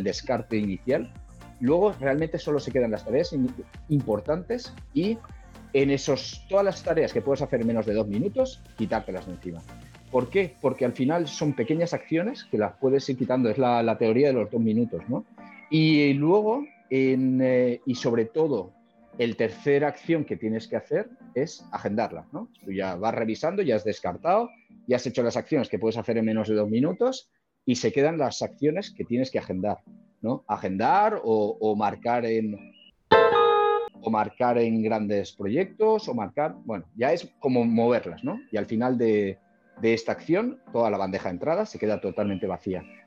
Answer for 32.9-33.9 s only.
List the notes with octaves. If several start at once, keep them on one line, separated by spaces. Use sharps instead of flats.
A4 A#4 C5 E5
G#4 D#6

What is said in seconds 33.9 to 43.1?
o marcar en grandes proyectos o marcar, bueno, ya es como moverlas, ¿no? Y al final de, de esta acción, toda la bandeja de entrada se queda totalmente vacía.